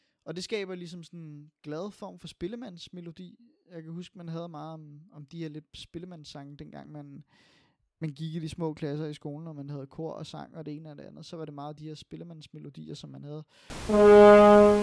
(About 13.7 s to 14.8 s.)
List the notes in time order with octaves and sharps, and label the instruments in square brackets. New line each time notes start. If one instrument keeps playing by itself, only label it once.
[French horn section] G#3